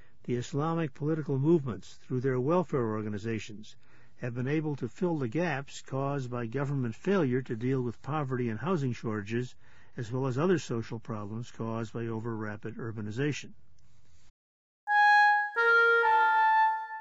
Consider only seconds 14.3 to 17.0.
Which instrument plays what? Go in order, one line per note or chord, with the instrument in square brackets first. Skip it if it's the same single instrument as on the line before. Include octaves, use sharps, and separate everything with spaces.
[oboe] G#5
A#4
A5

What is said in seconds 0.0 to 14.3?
the Islamic political movements, through their welfare organizations, have been able to fill the gaps caused by government failure to deal with poverty and housing shortages, as well as other social problems caused by over-rapid urbanization.